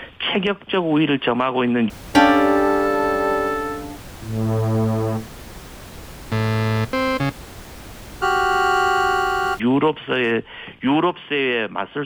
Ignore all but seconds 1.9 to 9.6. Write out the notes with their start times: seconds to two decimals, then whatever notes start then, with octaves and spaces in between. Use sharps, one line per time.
2.15 G3 C#4 D4 G4 A4 D5 F5 A5
4.21 A2
6.32 A2
6.93 C4
7.20 C#3
8.22 F#4 G4 F6 F#6